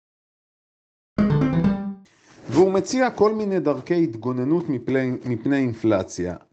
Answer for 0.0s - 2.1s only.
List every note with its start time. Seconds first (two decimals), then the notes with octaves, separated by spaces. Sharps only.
1.18 G#3
1.30 D3
1.41 C4
1.53 E3
1.64 G3